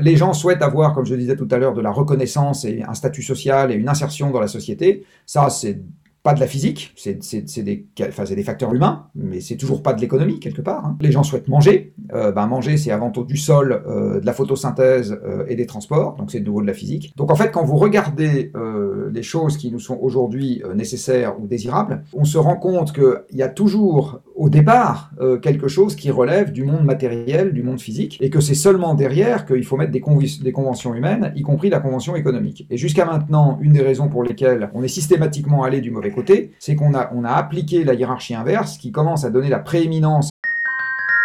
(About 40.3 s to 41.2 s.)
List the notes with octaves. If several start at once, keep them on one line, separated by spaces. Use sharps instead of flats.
A#6
C6 G6
G6
G#6
F6 A#6